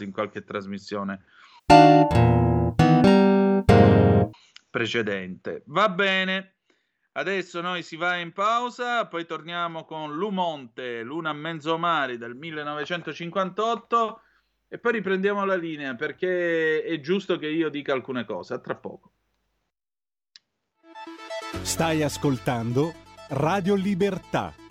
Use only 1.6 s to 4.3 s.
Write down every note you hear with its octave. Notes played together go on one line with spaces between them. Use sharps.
D#3 D4 F#4 D5 F5 A5
E2 A#2
D#3 E3 B3
G3 A#5
F2 G#2 C3 G3 G#3 A#3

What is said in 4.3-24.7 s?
precedente. Va bene. Adesso noi si va in pausa, poi torniamo con Lumonte, Luna a mezzo mare del 1958 e poi riprendiamo la linea perché è giusto che io dica alcune cose. A tra poco. Stai ascoltando Radio Libertà,